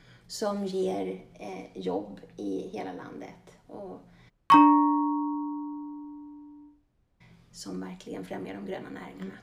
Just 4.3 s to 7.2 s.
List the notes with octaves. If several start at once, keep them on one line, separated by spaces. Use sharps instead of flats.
D4 A#5 C#6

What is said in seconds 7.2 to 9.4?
som verkligen främjar de gröna näringarna.